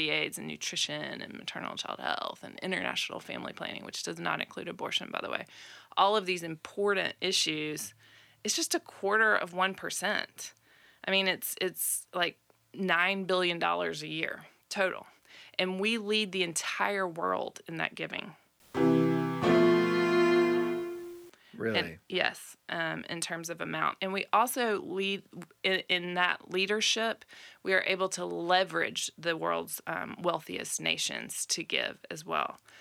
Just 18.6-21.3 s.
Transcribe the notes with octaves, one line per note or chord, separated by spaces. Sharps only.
C3 E3
B2 F3 A3 F4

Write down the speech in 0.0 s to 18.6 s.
aids and nutrition and maternal and child health and international family planning which does not include abortion by the way all of these important issues it's just a quarter of 1%. I mean, it's it's like 9 billion dollars a year total. And we lead the entire world in that giving.